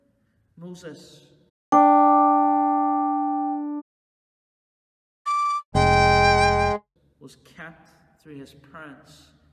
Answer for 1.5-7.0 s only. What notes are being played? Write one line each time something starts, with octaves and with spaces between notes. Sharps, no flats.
D4 G5
D6
F1 G#3 G5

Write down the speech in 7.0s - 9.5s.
was kept through his parents'